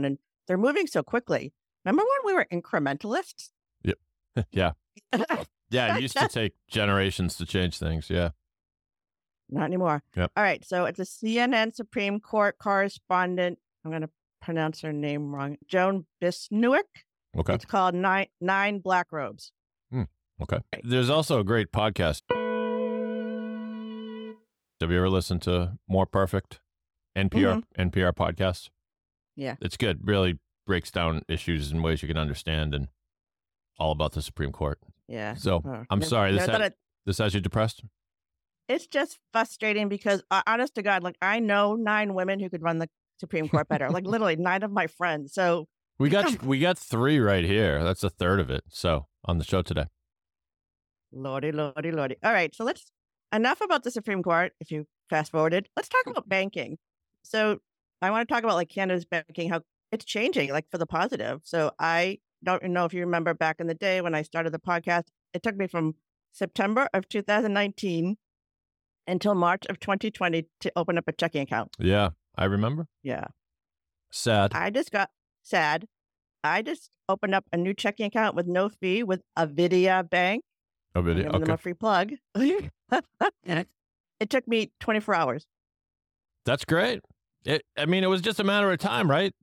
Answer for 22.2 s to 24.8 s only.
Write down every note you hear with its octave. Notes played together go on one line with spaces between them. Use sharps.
A3 B4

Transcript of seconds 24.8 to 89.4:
Have you ever listened to More Perfect? NPR NPR podcast? Yeah. It's good. Really breaks down issues in ways you can understand and all about the Supreme Court. Yeah. So Oh, I'm never- sorry, this had- it- this has you depressed? it's just frustrating because, uh, honest to God, like I know nine women who could run the Supreme Court better. like literally nine of my friends. So We got we got three right here. That's a third of it. So on the show today. lordy, lordy, lordy. All right. So let's enough about the Supreme Court. If you fast forwarded, let's talk about banking. So I want to talk about like cannabis banking, how it's changing, like for the positive. So I don't know if you remember back in the day when I started the podcast, it took me from September of 2019 until March of 2020 to open up a checking account. Yeah, I remember. Yeah. Sad. I just got sad. I just opened up a new checking account with no fee with Avidia Bank. I'm video. giving them a free plug. it took me 24 hours. That's great. It, I mean, it was just a matter of time, right?